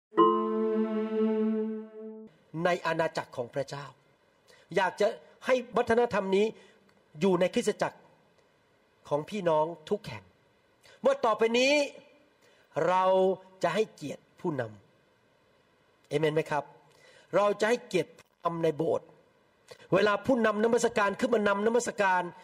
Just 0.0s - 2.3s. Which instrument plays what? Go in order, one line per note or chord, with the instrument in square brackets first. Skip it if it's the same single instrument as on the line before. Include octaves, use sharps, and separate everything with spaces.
[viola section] A3 [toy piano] F4 A4 C6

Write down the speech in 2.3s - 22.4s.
ในอาณาจักรของพระเจ้าอยากจะให้วัฒนธรรมนี้อยู่ในคริสตจักรของพี่น้องทุกแห่งเมื่อต่อไปนี้เราจะให้เกียรติผู้นำเอเมนไหมครับเราจะให้เกียรติผู้นำในโบสถ์เวลาผู้นำนมัสการขึ้นมานำนมัสการ